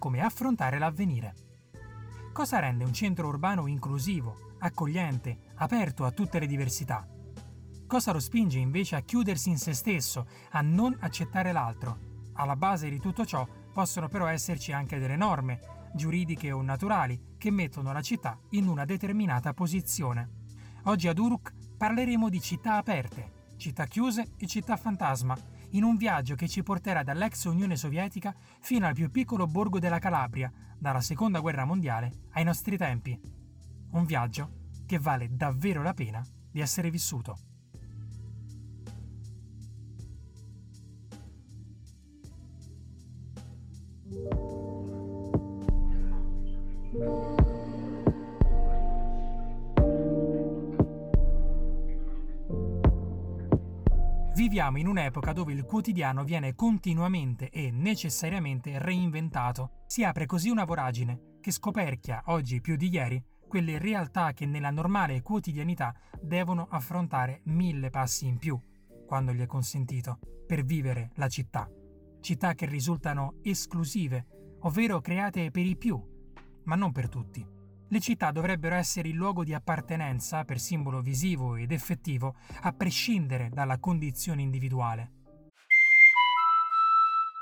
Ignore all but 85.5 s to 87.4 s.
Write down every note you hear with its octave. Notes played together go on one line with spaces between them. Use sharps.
C7
B5
E6
E6